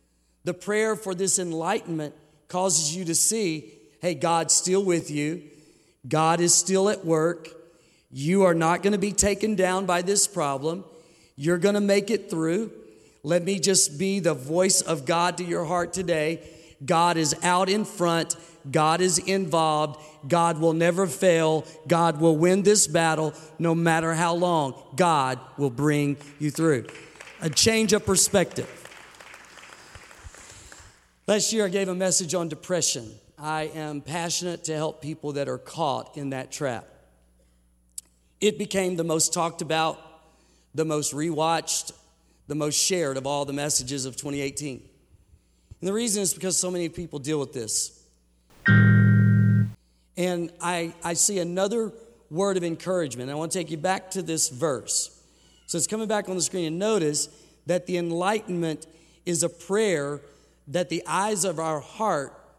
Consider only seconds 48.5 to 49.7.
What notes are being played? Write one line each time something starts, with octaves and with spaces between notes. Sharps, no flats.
A2 D#3 G3 F6 G6 A#6